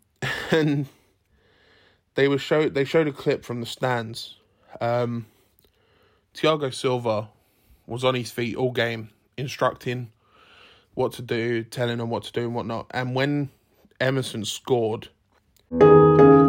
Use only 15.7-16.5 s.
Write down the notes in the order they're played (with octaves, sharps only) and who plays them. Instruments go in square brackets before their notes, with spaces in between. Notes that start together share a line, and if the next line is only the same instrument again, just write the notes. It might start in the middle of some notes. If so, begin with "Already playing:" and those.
Already playing: [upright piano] E2
[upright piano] D#3 [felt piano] G#4
[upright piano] C#3 [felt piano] G#4